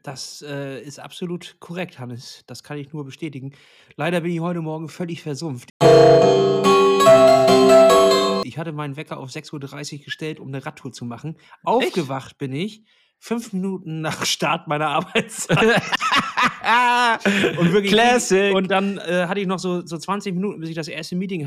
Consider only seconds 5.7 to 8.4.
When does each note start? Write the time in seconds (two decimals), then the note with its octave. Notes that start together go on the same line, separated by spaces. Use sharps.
5.81 C#3 E3 A#3
6.22 G2
6.64 G3 C#4
7.00 C#5
7.06 C3 E5
7.28 F5
7.48 G3 C4 F5
7.69 E5
7.90 G2 C#5
8.11 C5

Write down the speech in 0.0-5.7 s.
Das äh, ist absolut korrekt, Hannes. Das kann ich nur bestätigen. Leider bin ich heute Morgen völlig versumpft.